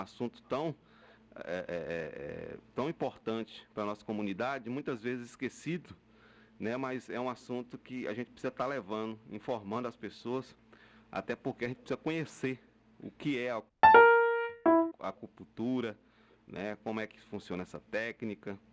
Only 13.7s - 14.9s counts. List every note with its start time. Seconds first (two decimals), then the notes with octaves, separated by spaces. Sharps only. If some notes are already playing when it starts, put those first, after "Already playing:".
13.83 A5
13.94 A#4
14.66 E4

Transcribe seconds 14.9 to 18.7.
acupuntura, né, como é que funciona essa técnica,